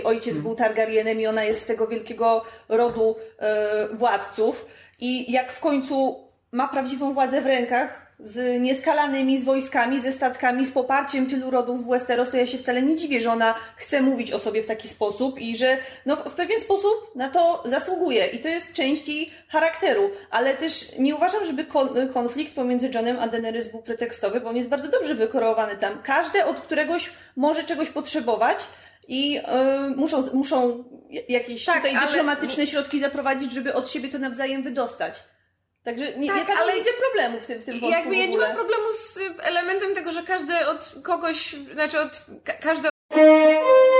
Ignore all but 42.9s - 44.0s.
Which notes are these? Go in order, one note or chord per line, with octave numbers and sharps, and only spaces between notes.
D#4
C5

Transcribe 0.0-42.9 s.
ojciec był Targaryenem i ona jest z tego wielkiego rodu e, władców. I jak w końcu ma prawdziwą władzę w rękach, z nieskalanymi, z wojskami, ze statkami, z poparciem tylu rodów w Westeros, to ja się wcale nie dziwię, że ona chce mówić o sobie w taki sposób i że no, w pewien sposób na to zasługuje. I to jest część jej charakteru. Ale też nie uważam, żeby kon- konflikt pomiędzy Johnem a Daenerys był pretekstowy, bo on jest bardzo dobrze wykorowany tam. Każdy od któregoś może czegoś potrzebować i y, muszą, muszą jakieś Tak, tutaj ale dyplomatyczne środki zaprowadzić, żeby od siebie to nawzajem wydostać. Także nie, Tak, ja ale- nie widzę problemu w tym, w tym wątku jakby ja nie mam problemu z y, elementem tego, że każdy od kogoś, znaczy od, ka- każdy